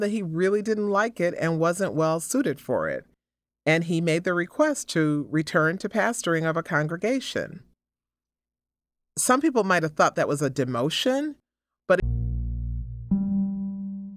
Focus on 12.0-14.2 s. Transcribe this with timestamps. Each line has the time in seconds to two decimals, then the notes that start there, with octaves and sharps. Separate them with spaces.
12.02 A#1
13.11 G3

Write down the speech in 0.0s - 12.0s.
that he really didn't like it and wasn't well suited for it. And he made the request to return to pastoring of a congregation some people might have thought that was a demotion, but